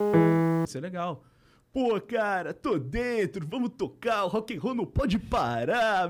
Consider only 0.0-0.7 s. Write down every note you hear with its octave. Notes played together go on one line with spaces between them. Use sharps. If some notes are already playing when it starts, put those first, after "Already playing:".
Already playing: G#3
E3